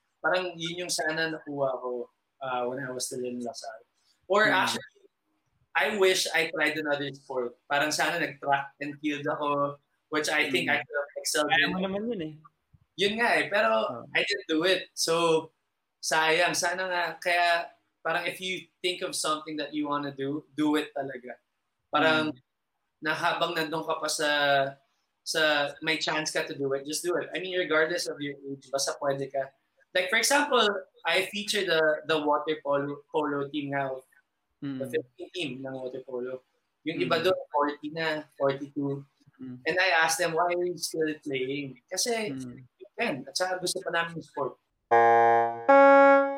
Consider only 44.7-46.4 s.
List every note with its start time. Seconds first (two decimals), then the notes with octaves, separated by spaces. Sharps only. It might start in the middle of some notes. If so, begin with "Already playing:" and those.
44.91 A#2
45.69 C#4